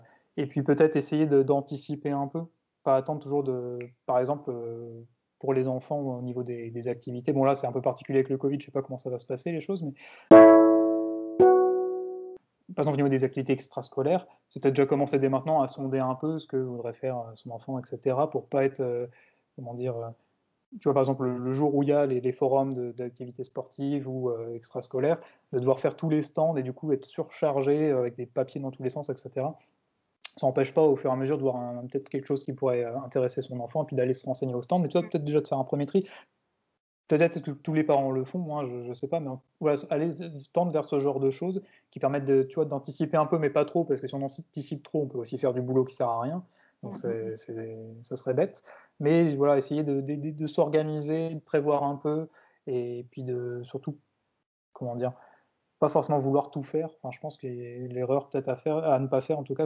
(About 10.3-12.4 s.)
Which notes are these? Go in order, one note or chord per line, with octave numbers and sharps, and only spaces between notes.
E4 A4 C#5 E5
F#4 B4 F#5